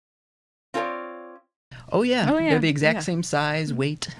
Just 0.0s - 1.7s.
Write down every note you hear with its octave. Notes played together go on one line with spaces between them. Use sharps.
C4 F4 G#4 A4 C#5 D5